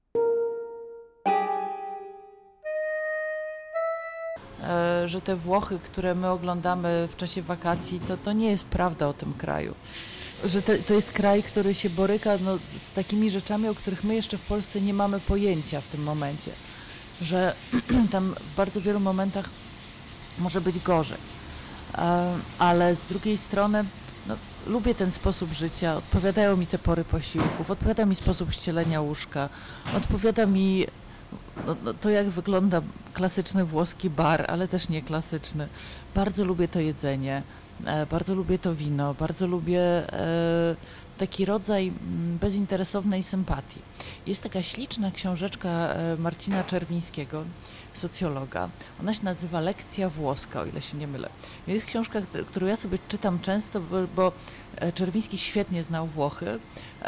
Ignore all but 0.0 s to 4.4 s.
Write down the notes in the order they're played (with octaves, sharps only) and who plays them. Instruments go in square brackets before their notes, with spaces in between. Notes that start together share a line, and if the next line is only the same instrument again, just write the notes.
[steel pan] A#4
[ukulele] G4 G#4 G5
[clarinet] D#5
E5